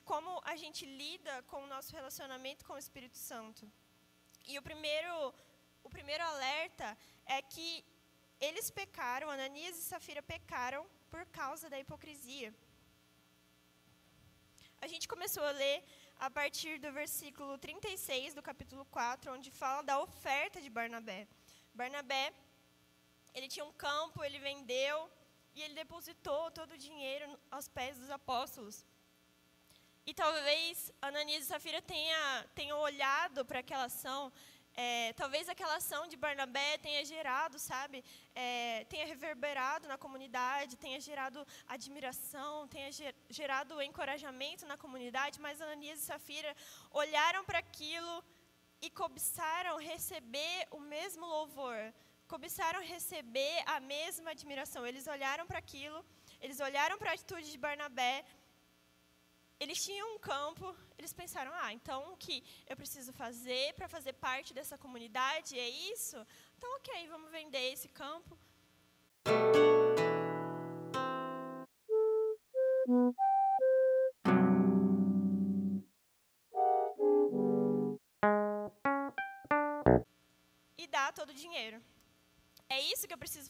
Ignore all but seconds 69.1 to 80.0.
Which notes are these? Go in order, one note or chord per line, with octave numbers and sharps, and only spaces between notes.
B2 G3 A3
D4 C#5 F#5
E3 B4
C4
A4
C5
B3
G5
C5
G2 C3 F#3
G4 G#4 A#4 D#5 F5 F#5
C4 D4 G#4
D3 G3 B3 G#4
G#3
C#4
G5
D4
B1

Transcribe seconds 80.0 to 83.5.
e dar todo o dinheiro. É isso que eu preciso